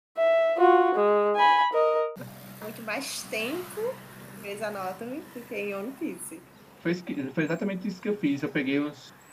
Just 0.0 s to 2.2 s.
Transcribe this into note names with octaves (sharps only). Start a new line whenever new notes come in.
E5
F4 F#4
G#3
G#5 B5
A#4 D#5